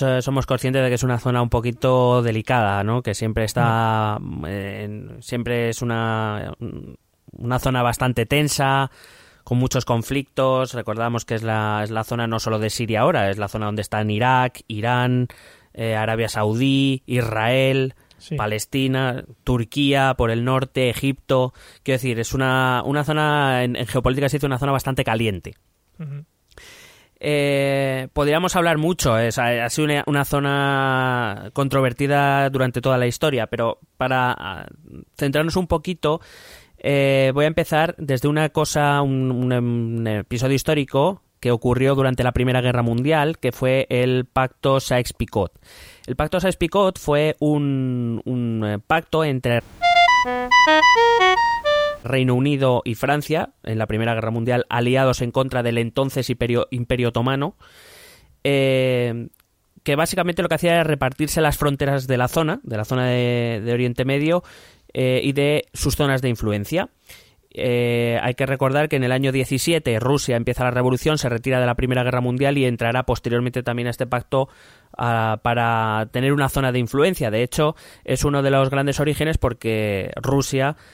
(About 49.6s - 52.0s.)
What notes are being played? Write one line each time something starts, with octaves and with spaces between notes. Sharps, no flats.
F5
F5
B5
B3
B5
D#4
B5
A#4
F#4
A#5
D5